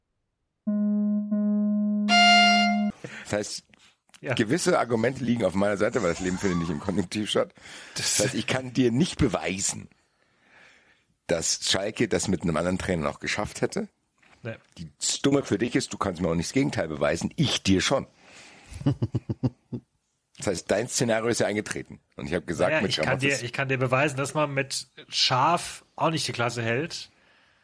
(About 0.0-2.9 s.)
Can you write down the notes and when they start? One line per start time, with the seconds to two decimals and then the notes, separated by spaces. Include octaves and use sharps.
0.67 G#3
1.31 G#3
2.09 F5